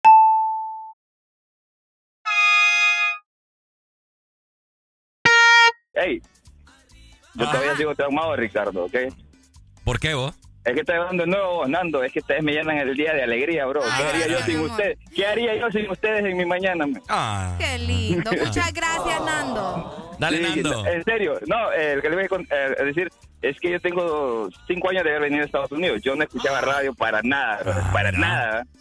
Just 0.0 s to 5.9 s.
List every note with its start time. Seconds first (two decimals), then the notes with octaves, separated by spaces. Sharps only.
0.05 A5
2.27 F5 G#5 D#6
5.26 A#4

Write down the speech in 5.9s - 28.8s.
Ey, yo todavía sigo traumado, Ricardo, ¿ok? ¿Por qué vos? Es que estoy hablando de nuevo, Nando. Es que ustedes me llenan el día de alegría, bro. ¿Qué haría yo sin ustedes? ¿Qué haría yo sin ustedes en mi mañana? man? Ah. Qué lindo. Muchas gracias, Nando. Dale, Sí, Nando. En serio, no, eh, lo que le voy a con- eh, a decir es que yo tengo cinco años de haber venido a Estados Unidos. Yo no escuchaba radio para nada, Ah, para nada.